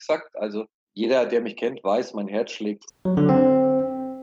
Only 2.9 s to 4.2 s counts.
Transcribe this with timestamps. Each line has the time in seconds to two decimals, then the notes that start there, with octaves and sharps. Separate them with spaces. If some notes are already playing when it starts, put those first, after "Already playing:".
3.05 F#3
3.17 D3
3.29 C4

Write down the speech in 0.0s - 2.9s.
gesagt, also jeder, der mich kennt, weiß, mein Herz schlägt